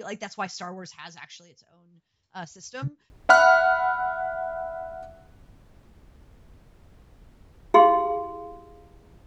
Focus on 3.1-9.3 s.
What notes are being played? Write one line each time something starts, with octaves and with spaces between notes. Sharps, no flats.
E5 F#5 B5 F6 F#6
E4 G4 G#4 F5 C6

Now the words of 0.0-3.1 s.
Like that's why Star Wars has actually its own uh, system.